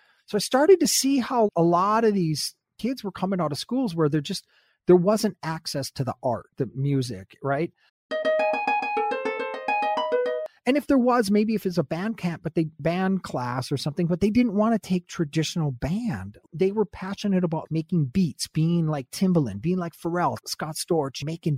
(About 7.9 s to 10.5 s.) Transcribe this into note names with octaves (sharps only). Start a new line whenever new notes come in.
D#5
D#5
G#5
G#5
G#5
G#5
A4
C5
A4
C5
D#5
G#5
D#5
B5
B4
D#5